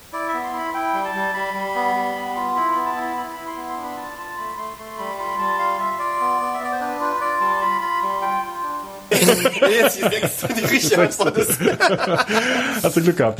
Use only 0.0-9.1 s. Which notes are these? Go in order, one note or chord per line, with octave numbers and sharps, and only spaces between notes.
E4 D5
B3 E5
C6
E4
B5
E4 G5
G3
A5
G3
G3 B5
G3
B3
G3
B3
F4
E4 B5
B3 B5
A5
E4
B5
E4 B5
E4 B5
C6
B3
C6
D4
B5
F4 A5
F4 A5
A3 B5
A3 C6
A3 C6
G3 B5
F4 B5
G3 A5
F4 F5
F4 E5
F4 D5
B3
B3
E5
B3 D5
C5
D4 B4
F4 B4
F4 D5
G3 A5
F4 B5
F4 B5
G3
F4 G5
F4
D4
G3